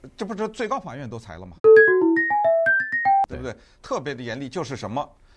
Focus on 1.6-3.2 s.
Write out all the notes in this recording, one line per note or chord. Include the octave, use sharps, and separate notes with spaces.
A4
G#6
F#4
E4
A#6
G#5
E5
G6
A6
A#6
G5